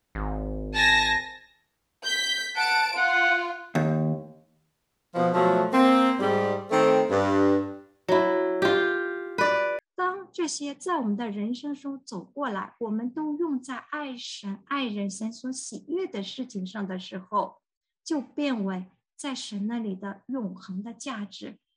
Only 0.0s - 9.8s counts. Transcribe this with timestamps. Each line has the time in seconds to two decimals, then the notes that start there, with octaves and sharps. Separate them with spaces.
0.15 G#1
0.75 G#5 A5 A#6
2.03 G6 B6
2.56 F#5 A5 D7
2.96 F4 F#5
3.75 D#2
5.15 B2 F3
5.34 B2 F3 F#3 A3
5.72 A#3 C4
6.20 G#2 G3
6.70 D#3 A3 C4
7.10 G2
8.08 F#3 E4
8.62 F4 G4
9.38 B4 D5